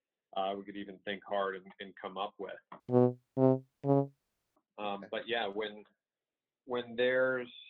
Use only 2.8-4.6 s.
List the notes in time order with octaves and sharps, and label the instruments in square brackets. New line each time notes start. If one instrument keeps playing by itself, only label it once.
[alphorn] B2
C3
C#3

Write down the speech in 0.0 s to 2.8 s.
uh, we could even think hard and, and come up with